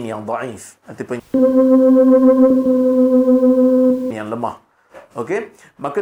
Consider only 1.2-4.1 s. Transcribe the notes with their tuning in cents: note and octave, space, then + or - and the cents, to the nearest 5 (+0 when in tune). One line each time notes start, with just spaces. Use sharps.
C4 -5
C4 -40